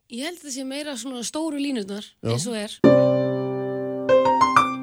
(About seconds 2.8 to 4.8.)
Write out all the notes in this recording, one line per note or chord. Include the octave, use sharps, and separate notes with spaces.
C3 G3 C4 D5
C5
A#5
C6
D6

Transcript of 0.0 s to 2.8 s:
Ég held að það sé meira svona stóru línutnar Já. eins og er.